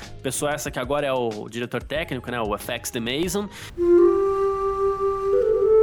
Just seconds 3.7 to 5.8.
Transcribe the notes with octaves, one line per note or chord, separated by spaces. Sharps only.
F4
G4
B4
A4
G4
A4